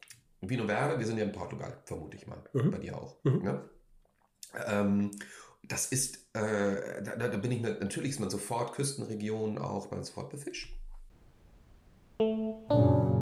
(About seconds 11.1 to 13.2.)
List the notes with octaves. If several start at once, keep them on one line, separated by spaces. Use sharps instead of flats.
A3
F#2 A#2 C#3 D4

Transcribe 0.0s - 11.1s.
Vino Verde, wir sind ja in Portugal, vermute ich mal, bei dir auch. Ne? Ähm, das ist, äh, da, da bin ich nat- natürlich ist man sofort Küstenregion auch, man ist sofort bei Fisch.